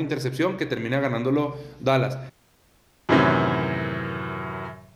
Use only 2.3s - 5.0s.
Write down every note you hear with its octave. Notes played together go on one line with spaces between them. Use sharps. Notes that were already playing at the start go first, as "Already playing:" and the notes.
F#2 A2 C3 D#3 E3 F#3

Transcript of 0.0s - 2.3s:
intercepción que termina ganándolo Dallas.